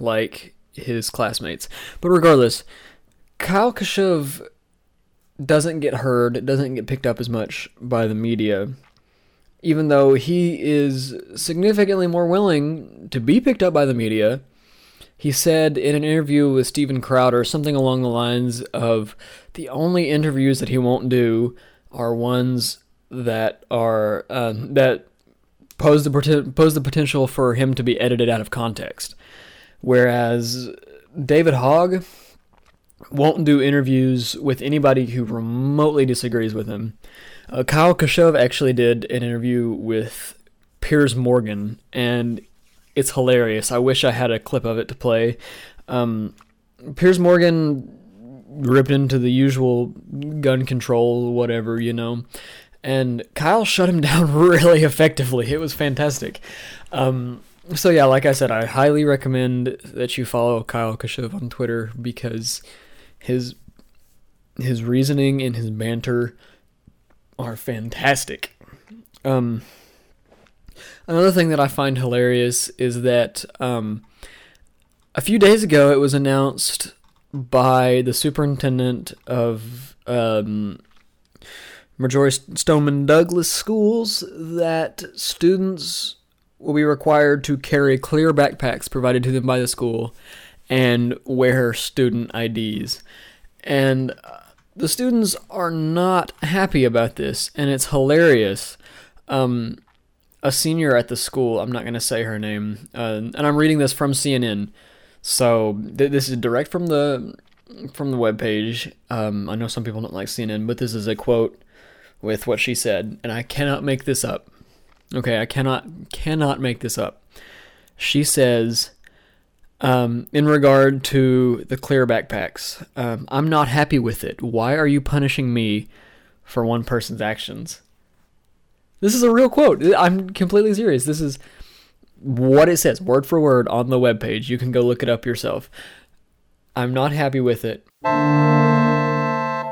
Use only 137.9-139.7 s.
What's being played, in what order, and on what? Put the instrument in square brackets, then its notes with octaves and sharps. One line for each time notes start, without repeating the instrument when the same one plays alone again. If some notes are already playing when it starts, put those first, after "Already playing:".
[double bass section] D3 A#3 [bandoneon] C5 E5 A5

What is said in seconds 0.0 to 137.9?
like his classmates. But regardless, Kyle Kashuv doesn't get heard, doesn't get picked up as much by the media, even though he is significantly more willing to be picked up by the media he said in an interview with Steven Crowder something along the lines of the only interviews that he won't do are ones that are uh, that pose the pose the potential for him to be edited out of context. Whereas David Hogg won't do interviews with anybody who remotely disagrees with him. Uh, Kyle Kashuv actually did an interview with Piers Morgan, and it's hilarious. I wish I had a clip of it to play. Um, Piers Morgan ripped into the usual gun control, whatever, you know. And Kyle shut him down really effectively. It was fantastic. Um, so yeah, like I said, I highly recommend that you follow Kyle Kashuv on Twitter because his his reasoning and his banter are fantastic. Um, another thing that I find hilarious is that um, a few days ago it was announced by the superintendent of um, Marjory Stoneman Douglas schools that students will be required to carry clear backpacks provided to them by the school and wear student IDs. And uh, the students are not happy about this, and it's hilarious. Um, a senior at the school, I'm not going to say her name, uh, and I'm reading this from CNN. So th- this is direct from the from the webpage. Um, I know some people don't like CNN, but this is a quote with what she said, and I cannot make this up. Okay, I cannot cannot make this up. She says, um, in regard to the clear backpacks, um, I'm not happy with it. Why are you punishing me for one person's actions? This is a real quote. I'm completely serious. This is what it says, word for word, on the webpage. You can go look it up yourself. I'm not happy with it.